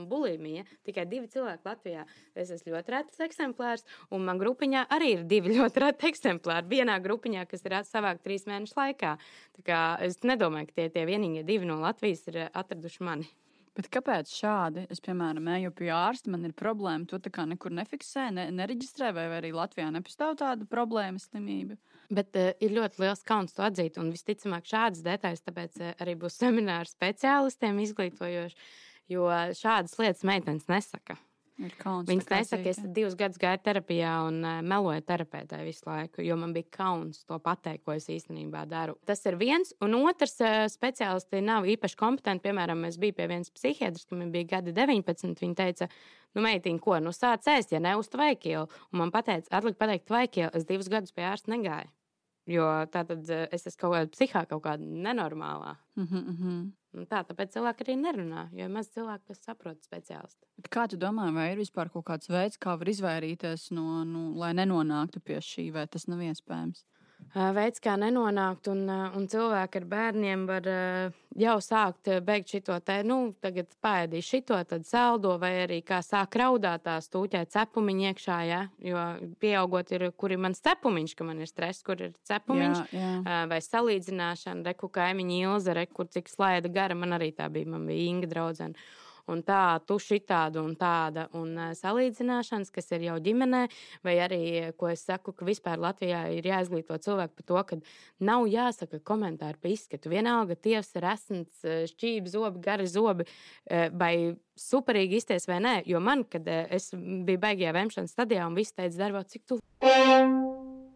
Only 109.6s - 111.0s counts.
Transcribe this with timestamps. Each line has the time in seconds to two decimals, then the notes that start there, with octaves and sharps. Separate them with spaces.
109.84 C4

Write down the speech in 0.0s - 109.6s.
un bulimija. Tikai divi cilvēki Latvijā. Es esmu ļoti retas eksemplārs, un man grupiņā arī ir divi ļoti reti eksemplāri. Vienā grupiņā, kas ir savākti trīs mēnešu laikā. Es nedomāju, ka tie, tie vienīgie divi no Latvijas ir atraduši mani. Bet kāpēc šādi? Es, piemēram, eju pie ārsta, man ir problēma, to tā kā nekur nefiksē, ne, nereģistrē, vai, arī Latvijā nepastāv tāda problēma, slimība. Bet uh, ir ļoti liels kauns to atzīt, un visticamāk šādas detaļas, tāpēc uh, arī būs seminārs speciālistiem izglītojoši, jo šādas lietas meitenes nesaka. Viņas nesaka, es divus gadus gāju terapijā un uh, meloju terapeitē visu laiku, jo man bija kauns to pateikt, ko es īstenībā daru. Tas ir viens, un otrs uh, speciālisti nav īpaši kompetenti. Piemēram, es biju pie vienas psihiatras, kam bija gadi 19. Viņa teica, nu, meitiņ, ko, nu, sāc ēst, ja neuz tvaikielu. Un man pateica, atlika pateikt tvaikielu, es divus gadus pie ārsta negāju. Jo tā tad es esmu kaut kāda psihā, kaut kāda nenormālā. Mm -hmm. Tā, tāpēc cilvēki arī nerunā, jo ir maz cilvēku, kas saprot speciālistu. Kā tu domā, vai ir vispār kaut kāds veids, kā var izvairīties no, nu, lai nenonāktu pie šī, vai tas nav iespējams? Veids, kā nenonākt, un, un cilvēki ar bērniem var jau sākt beigt šito te, nu, tagad pēdī šito, tad saldo, vai arī kā sāk raudāt tās tūķēt cepumiņu iekšā, ja? jo pieaugot ir, kur ir mans cepumiņš, ka man ir stress, kur ir cepumiņš, jā, jā. vai salīdzināšana, reku kaimiņa ilze, reku, cik slaida gara, man arī tā bija, man bija Inga draudzene un tā, tu šitādu un tāda, un salīdzināšanas, kas ir jau ģimenē, vai arī, ko es saku, ka vispār Latvijā ir jāizglīto cilvēku par to, ka nav jāsaka komentāri par izskatu. Vienalga, tievs ir esants, šķīvi zobi, gari zobi, vai superīgi izties vai nē. Jo man, kad eh, es biju beigajā vēmšanas stadijā, un viss teica, darbo, cik tu